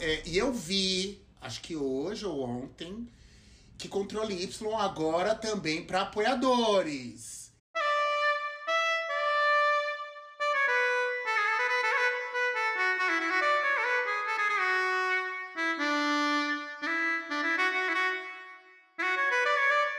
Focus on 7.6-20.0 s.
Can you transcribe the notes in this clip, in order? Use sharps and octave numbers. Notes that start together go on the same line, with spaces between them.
E5
D5
E5
D5
D5
C#5
B4
A4
G#4
A4
B4
B4
A4
C#5
B4
B4
A4
F#4
F#4
E4
E4
F#4
D5
C#5
A4
B4
G#4
A4
G#4
G#4
F#4
E4
D4
D4
E4
D4
E4
F#4
F#4
E4
F#4
E4
F#4
C#5
B4
D5
C#5
D5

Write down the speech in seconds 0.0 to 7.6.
É, e eu vi, acho que hoje ou ontem, que Controle Y agora também para apoiadores.